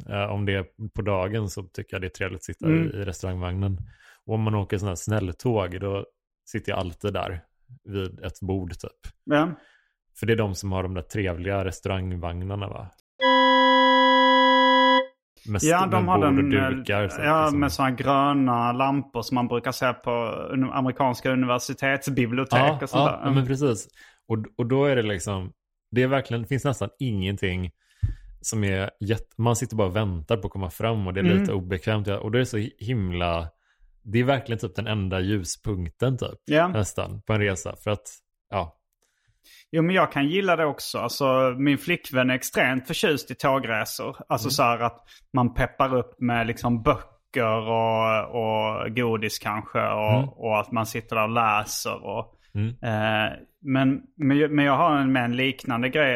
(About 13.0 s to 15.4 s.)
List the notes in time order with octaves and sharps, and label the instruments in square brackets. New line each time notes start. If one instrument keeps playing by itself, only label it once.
[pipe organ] C4 B5 G#6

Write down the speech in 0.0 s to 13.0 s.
Eh, Om det är på dagen så tycker jag det är trevligt att sitta Mm. i, i restaurangvagnen. Och om man åker sådana här snälltåg då sitter jag alltid där vid ett bord typ. ja. För det är de som har de där trevliga restaurangvagnarna va?